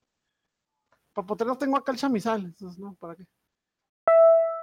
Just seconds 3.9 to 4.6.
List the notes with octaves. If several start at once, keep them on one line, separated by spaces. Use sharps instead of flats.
E5